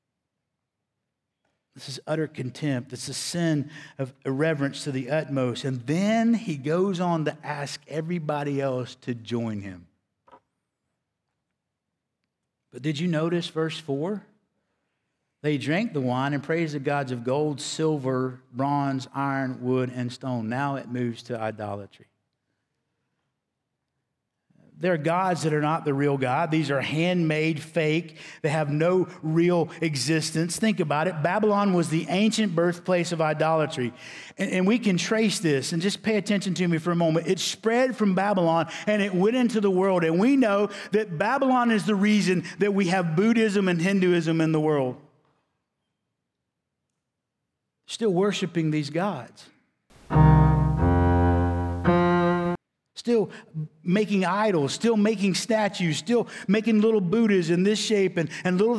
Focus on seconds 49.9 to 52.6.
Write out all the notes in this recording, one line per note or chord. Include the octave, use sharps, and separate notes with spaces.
C2 D#3
F2
F3